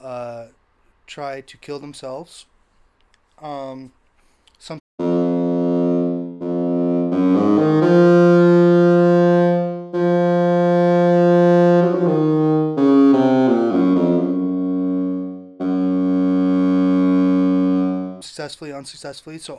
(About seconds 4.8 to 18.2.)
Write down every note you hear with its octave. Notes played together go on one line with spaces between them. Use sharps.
F2
F2
F#2
G#2
D#3
F3
F3
F#3
F3
D#3
C#3
C3
A#2
F#2
F2
F#2
F#2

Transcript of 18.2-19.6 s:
successfully, unsuccessfully. So